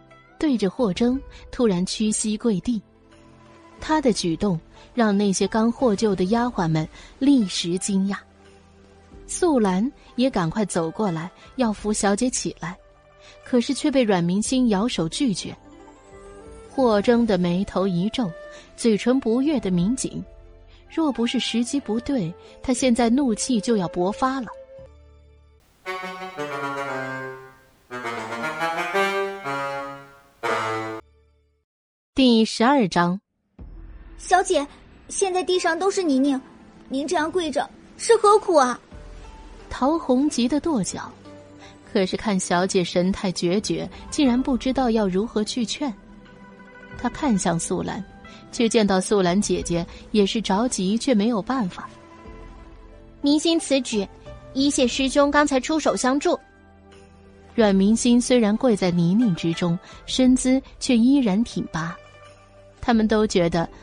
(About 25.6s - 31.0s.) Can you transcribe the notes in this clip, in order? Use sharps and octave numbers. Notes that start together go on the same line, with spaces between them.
F#3
F#3
F#3
D3
C#3
C#3
C#3
C3
B2
A#2
A2
A#2
D#3
E3
F3
G3
C#3
A#2
A2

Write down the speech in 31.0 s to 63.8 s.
第十二章，小姐，现在地上都是泥泞，您这样跪着是何苦啊？陶虹急得跺脚，可是看小姐神态决绝，竟然不知道要如何去劝。他看向素兰，却见到素兰姐姐也是着急，却没有办法。明星此举。一谢师兄刚才出手相助。阮明心虽然跪在泥泞之中，身姿却依然挺拔。他们都觉得